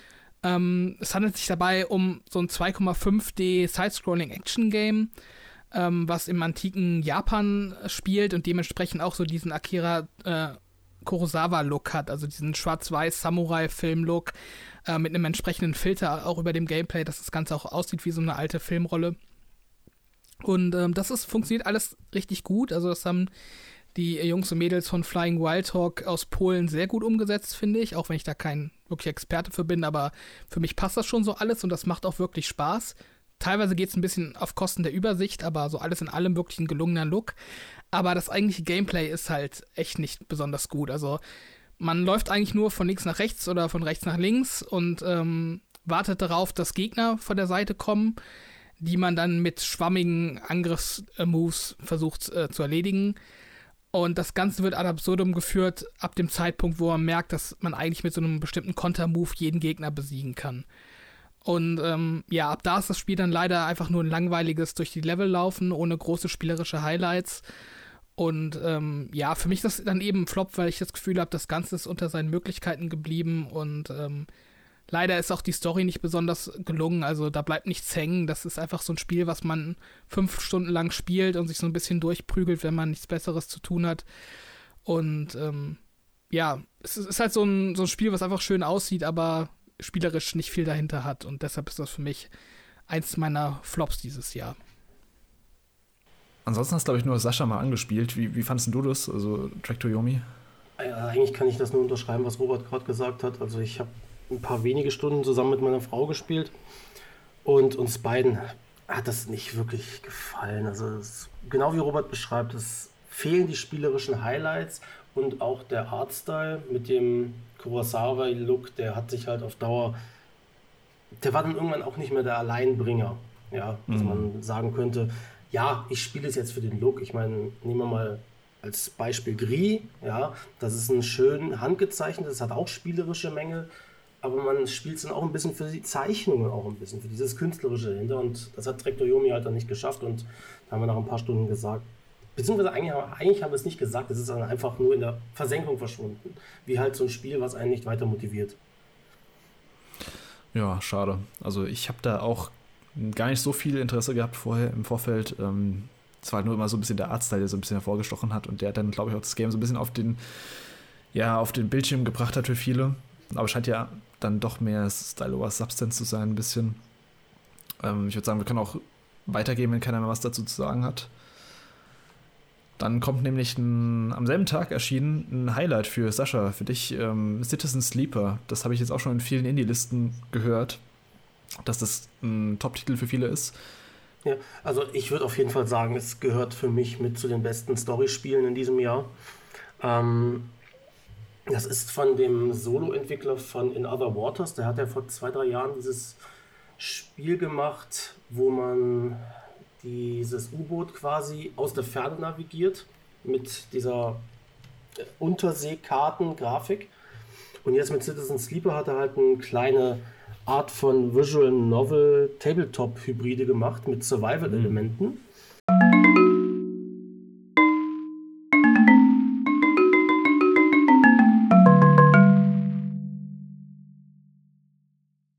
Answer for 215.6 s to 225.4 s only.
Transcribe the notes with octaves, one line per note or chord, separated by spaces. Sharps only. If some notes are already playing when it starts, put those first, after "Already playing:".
F#3
A#3
D4
D#4
F#4
D#4
D4
A#3
A3
C4
D4
D#4
F#4
D#4
D#4
D4
F#4
D#4
D4
C4
A#3
A3
F#3
D3
D3
D3
G3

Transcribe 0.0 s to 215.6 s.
Ähm, es handelt sich dabei um so ein 2,5D Side-Scrolling Action-Game, ähm, was im antiken Japan spielt und dementsprechend auch so diesen Akira äh, Kurosawa-Look hat, also diesen schwarz-weiß Samurai-Film-Look äh, mit einem entsprechenden Filter auch über dem Gameplay, dass das Ganze auch aussieht wie so eine alte Filmrolle. Und ähm, das ist, funktioniert alles richtig gut. Also das haben die Jungs und Mädels von Flying Wild Hawk aus Polen sehr gut umgesetzt, finde ich. Auch wenn ich da kein wirklich Experte für bin, aber für mich passt das schon so alles und das macht auch wirklich Spaß. Teilweise geht es ein bisschen auf Kosten der Übersicht, aber so alles in allem wirklich ein gelungener Look. Aber das eigentliche Gameplay ist halt echt nicht besonders gut. Also man läuft eigentlich nur von links nach rechts oder von rechts nach links und ähm, wartet darauf, dass Gegner von der Seite kommen, die man dann mit schwammigen Angriffsmoves versucht äh, zu erledigen. Und das Ganze wird ad absurdum geführt ab dem Zeitpunkt, wo man merkt, dass man eigentlich mit so einem bestimmten Kontermove jeden Gegner besiegen kann. Und ähm, ja, ab da ist das Spiel dann leider einfach nur ein langweiliges durch die Level laufen, ohne große spielerische Highlights. Und ähm, ja, für mich ist das dann eben ein Flop, weil ich das Gefühl habe, das Ganze ist unter seinen Möglichkeiten geblieben und ähm, Leider ist auch die Story nicht besonders gelungen, also da bleibt nichts hängen. Das ist einfach so ein Spiel, was man fünf Stunden lang spielt und sich so ein bisschen durchprügelt, wenn man nichts Besseres zu tun hat. Und ähm, ja, es ist halt so ein, so ein Spiel, was einfach schön aussieht, aber spielerisch nicht viel dahinter hat. Und deshalb ist das für mich eins meiner Flops dieses Jahr. Ansonsten hast, du, glaube ich, nur Sascha mal angespielt. Wie, wie fandest du das, also Track to Yomi? Ja, eigentlich kann ich das nur unterschreiben, was Robert gerade gesagt hat. Also ich habe ein paar wenige Stunden zusammen mit meiner Frau gespielt. Und uns beiden hat das nicht wirklich gefallen. Also es, genau wie Robert beschreibt, es fehlen die spielerischen Highlights und auch der Artstyle mit dem Kurosawa-Look, der hat sich halt auf Dauer, der war dann irgendwann auch nicht mehr der Alleinbringer. Ja, dass mhm. man sagen könnte, ja, ich spiele es jetzt für den Look. Ich meine, nehmen wir mal als Beispiel Gris, ja, das ist ein schön handgezeichnetes, hat auch spielerische Mängel, aber man spielt es dann auch ein bisschen für die Zeichnungen, auch ein bisschen für dieses Künstlerische dahinter. Und das hat Trektoyomi halt dann nicht geschafft. Und da haben wir nach ein paar Stunden gesagt, beziehungsweise eigentlich, eigentlich haben wir es nicht gesagt, es ist dann einfach nur in der Versenkung verschwunden. Wie halt so ein Spiel, was einen nicht weiter motiviert. Ja, schade. Also ich habe da auch gar nicht so viel Interesse gehabt vorher im Vorfeld. Ähm, es war halt nur immer so ein bisschen der Artstyle, der so ein bisschen hervorgestochen hat und der dann, glaube ich, auch das Game so ein bisschen auf den, ja, auf den Bildschirm gebracht hat für viele. Aber scheint ja dann doch mehr Style over Substance zu sein, ein bisschen. Ähm, ich würde sagen, wir können auch weitergehen, wenn keiner mehr was dazu zu sagen hat. Dann kommt nämlich ein, am selben Tag erschienen ein Highlight für Sascha, für dich, ähm, Citizen Sleeper. Das habe ich jetzt auch schon in vielen Indie-Listen gehört, dass das ein Top-Titel für viele ist. Ja, also ich würde auf jeden Fall sagen, es gehört für mich mit zu den besten Storyspielen in diesem Jahr. Ähm, das ist von dem Solo-Entwickler von In Other Waters. Der hat ja vor zwei, drei Jahren dieses Spiel gemacht, wo man dieses U-Boot quasi aus der Ferne navigiert mit dieser Unterseekarten-Grafik. Und jetzt mit Citizen Sleeper hat er halt eine kleine Art von Visual Novel Tabletop-Hybride gemacht mit Survival-Elementen.